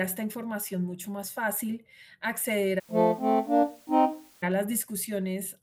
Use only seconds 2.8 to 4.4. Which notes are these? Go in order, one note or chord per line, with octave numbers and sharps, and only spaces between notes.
F3 A3
A3 C4
A#3 D4
C4 D#4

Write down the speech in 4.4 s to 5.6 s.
a las discusiones,